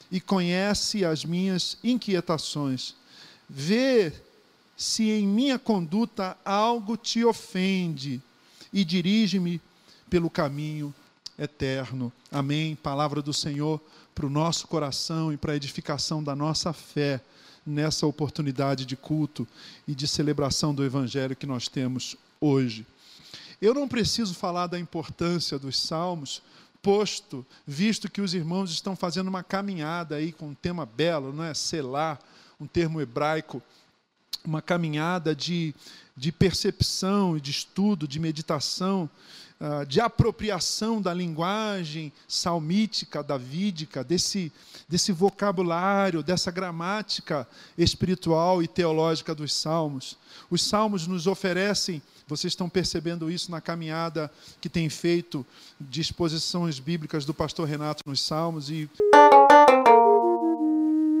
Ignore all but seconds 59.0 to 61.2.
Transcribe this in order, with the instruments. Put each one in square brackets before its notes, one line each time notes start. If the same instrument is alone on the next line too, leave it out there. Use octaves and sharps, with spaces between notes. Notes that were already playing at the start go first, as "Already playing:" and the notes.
Already playing: [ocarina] G#4
[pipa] D4
C#4
D4
C4
[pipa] A#3 [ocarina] A4
[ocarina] G#4
F4
E4
D#4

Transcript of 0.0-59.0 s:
e conhece as minhas inquietações. Vê se em minha conduta algo te ofende e dirige-me pelo caminho eterno. Amém. Palavra do Senhor para o nosso coração e para a edificação da nossa fé nessa oportunidade de culto e de celebração do Evangelho que nós temos hoje. Eu não preciso falar da importância dos salmos, posto, visto que os irmãos estão fazendo uma caminhada aí com um tema belo, não é? Selar, um termo hebraico, uma caminhada de de percepção, de estudo, de meditação de apropriação da linguagem salmítica, davídica, desse, desse vocabulário, dessa gramática espiritual e teológica dos salmos. Os salmos nos oferecem, vocês estão percebendo isso na caminhada que tem feito de exposições bíblicas do pastor Renato nos salmos e